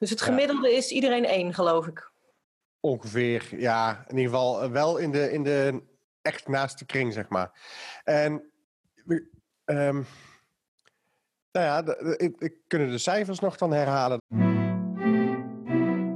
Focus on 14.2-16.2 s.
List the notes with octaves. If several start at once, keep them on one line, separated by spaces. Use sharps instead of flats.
A2 F#3 B3 E4
B2 A3 C4 G4
C3 F#3 B3 E4